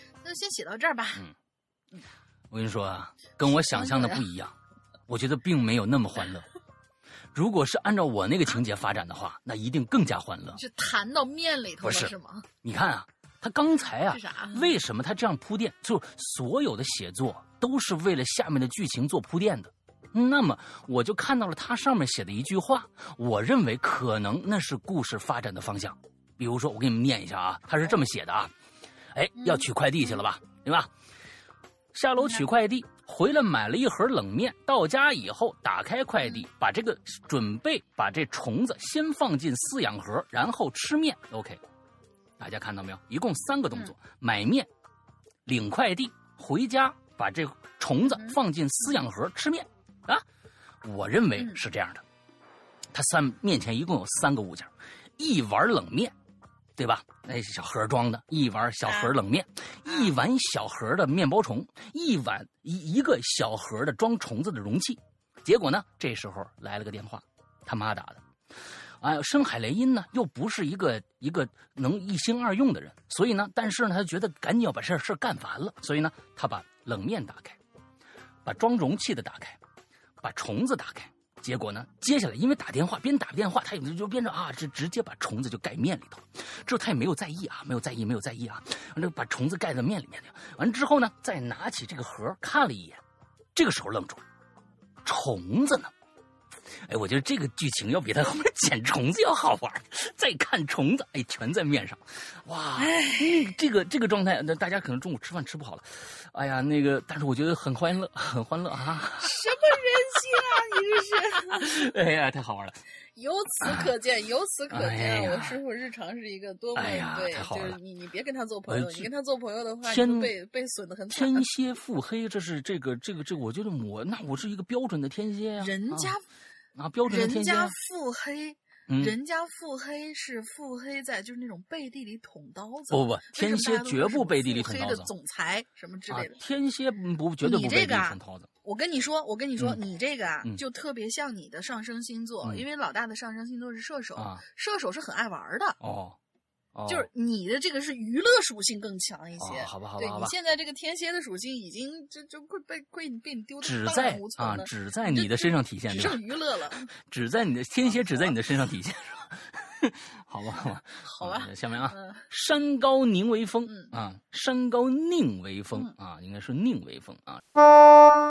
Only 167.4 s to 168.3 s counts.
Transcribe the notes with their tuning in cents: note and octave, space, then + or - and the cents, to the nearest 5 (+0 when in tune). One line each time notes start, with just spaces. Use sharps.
D4 +20